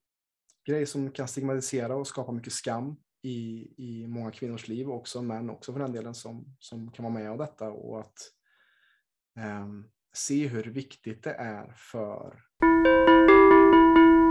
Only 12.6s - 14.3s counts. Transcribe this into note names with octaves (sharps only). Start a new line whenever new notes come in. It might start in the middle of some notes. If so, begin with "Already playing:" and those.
E4
C5
E4
G4
E4
E4
E4